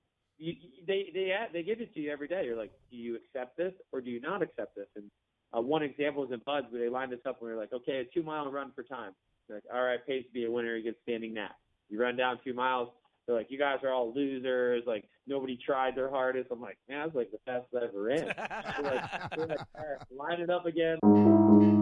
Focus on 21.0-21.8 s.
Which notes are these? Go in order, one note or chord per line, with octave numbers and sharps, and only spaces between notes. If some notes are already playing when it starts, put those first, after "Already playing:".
G#2
E4
G#2